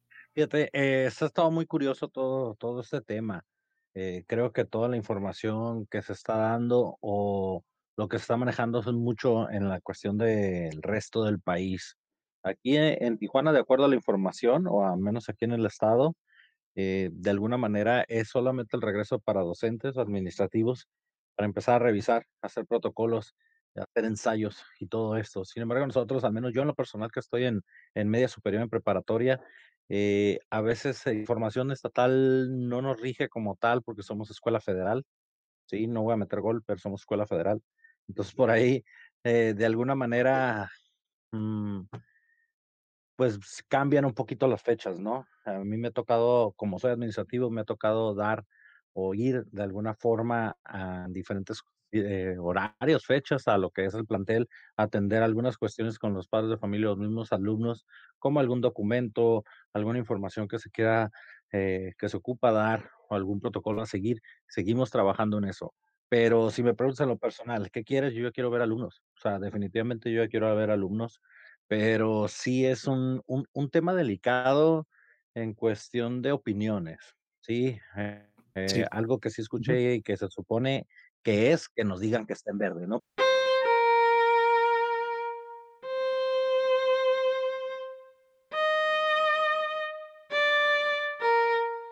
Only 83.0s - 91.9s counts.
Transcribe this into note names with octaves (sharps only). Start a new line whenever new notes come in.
C5
A#4
C5
D#5
D5
A#4